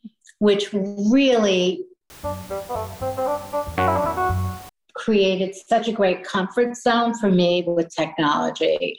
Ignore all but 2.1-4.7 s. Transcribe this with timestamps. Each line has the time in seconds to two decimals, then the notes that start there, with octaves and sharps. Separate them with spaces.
2.23 F#2 D4
2.49 E2 G3
2.69 B3
2.75 F#2 A3
3.00 G2 C4
3.17 C4
3.27 D4
3.53 D4
3.67 E2
3.77 F#2 F#4
3.87 E4
3.96 D4
4.04 E2 E4
4.17 F#4
4.29 F#2